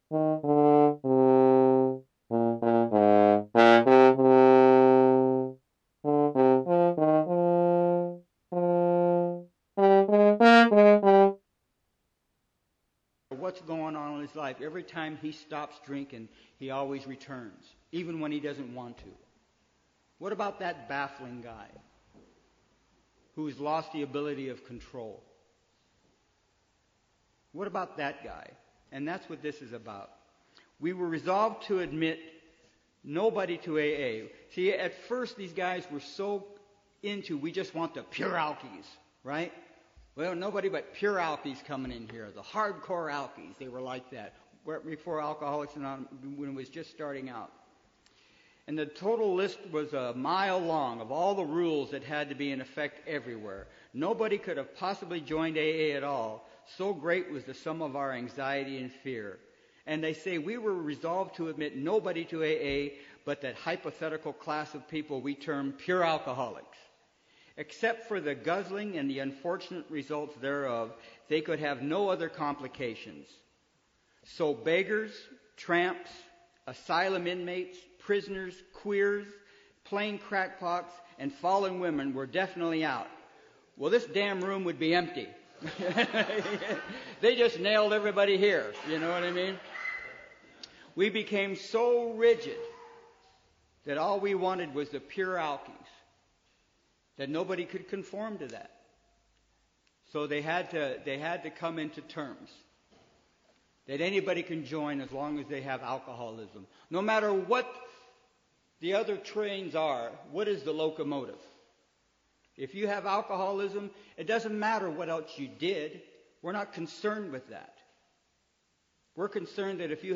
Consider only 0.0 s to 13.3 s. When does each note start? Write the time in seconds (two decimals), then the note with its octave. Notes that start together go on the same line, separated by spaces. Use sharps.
0.12 D#3
0.44 D3
1.06 C3
2.31 A#2
2.62 A#2
2.92 G#2
3.55 A#2
3.86 C3
4.17 C3
6.04 D3
6.35 C3
6.67 F3
6.98 D#3
7.28 F3
8.53 F3
9.78 G3
10.08 G#3
10.41 A#3
10.72 G#3
11.03 G3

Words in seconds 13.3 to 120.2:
what's going on in his life, every time he stops drinking, he always returns, even when he doesn't want to? What about that baffling guy who's lost the ability of control? What about that guy? And that's what this is about. We were resolved to admit nobody to AA. See, at first these guys were so into we just want the pure alkies, right? Well, nobody but pure alkies coming in here. The hardcore alkies, they were like that. Before Alcoholics Anonymous, when it was just starting out. And the total list was a mile long of all the rules that had to be in effect everywhere. Nobody could have possibly joined AA at all. So great was the sum of our anxiety and fear. And they say we were resolved to admit nobody to AA but that hypothetical class of people we term pure alcoholics. Except for the guzzling and the unfortunate results thereof, they could have no other complications. So beggars, tramps, asylum inmates, prisoners, queers, plain crackpots, and fallen women were definitely out. Well, this damn room would be empty. they just nailed everybody here. You know what I mean? We became so rigid that all we wanted was the pure alkies that nobody could conform to that. So they had to, they had to come into terms that anybody can join as long as they have alcoholism. No matter what the other trains are, what is the locomotive? If you have alcoholism, it doesn't matter what else you did. We're not concerned with that. We're concerned that if you